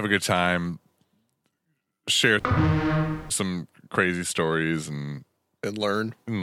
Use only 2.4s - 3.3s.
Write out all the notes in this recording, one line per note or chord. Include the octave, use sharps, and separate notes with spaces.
B3
F#2
D#3